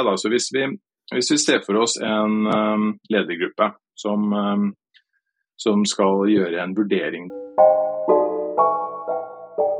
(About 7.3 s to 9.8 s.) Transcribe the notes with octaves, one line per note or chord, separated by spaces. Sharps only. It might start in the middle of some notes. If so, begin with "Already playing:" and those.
Already playing: D4 B4
C5 D#5 G5 C6
D#4 F#4 A4 D5 F5
B4 E5 G#5 C#6
B4 E5 G5
A4 D5 G5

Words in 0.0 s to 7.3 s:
Da. Så hvis vi hvis vi ser for oss en um, ledergruppe som, um, som skal gjøre en vurdering.